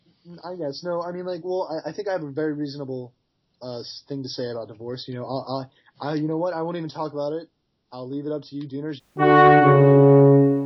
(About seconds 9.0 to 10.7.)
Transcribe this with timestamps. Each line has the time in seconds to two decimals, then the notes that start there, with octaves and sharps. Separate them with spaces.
9.18 D3 F#4
9.61 C#3